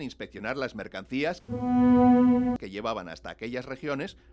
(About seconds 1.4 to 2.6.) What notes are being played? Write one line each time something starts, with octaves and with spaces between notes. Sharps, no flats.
B3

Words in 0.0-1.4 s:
inspeccionar las mercancías